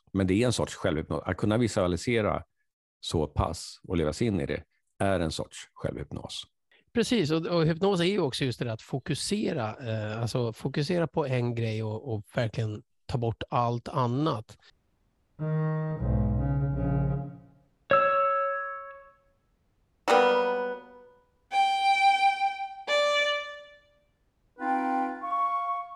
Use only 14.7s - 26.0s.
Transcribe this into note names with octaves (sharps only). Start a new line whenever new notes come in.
D#3
B1 G#2
C#3
A#1 C#3
C#5 E6
F#3 G3 A#3 B3
G5
D5
C4 D#4 F4 B4 G5
F5 C#6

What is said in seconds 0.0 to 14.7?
Men det är en sorts självhypnos. Att kunna visualisera så pass och leva sig in i det är en sorts självhypnos. Precis, och, och hypnos är ju också just det där att fokusera, eh, alltså fokusera på en grej och, och, verkligen ta bort allt annat.